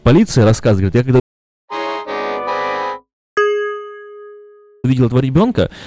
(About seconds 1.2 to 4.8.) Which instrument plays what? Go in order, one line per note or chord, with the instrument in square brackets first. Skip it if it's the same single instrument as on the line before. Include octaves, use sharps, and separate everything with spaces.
[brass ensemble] E4 C#5 [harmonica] G#4 A#5 C6
[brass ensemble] G#1 B3 D5 [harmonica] G#3 C#4 D#4
[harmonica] C4 G#4 B5
[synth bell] G#4 D#6 G#6